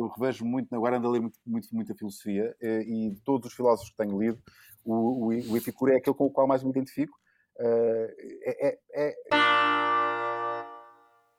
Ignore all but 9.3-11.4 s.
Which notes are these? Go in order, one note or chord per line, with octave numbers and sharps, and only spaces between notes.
A#2 D4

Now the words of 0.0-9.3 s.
eu revejo muito, agora ando a ler muito, muito, muita filosofia, e de todos os filósofos que tenho lido, o, o, o Epicuro é aquele com o qual mais me identifico. É, é, é,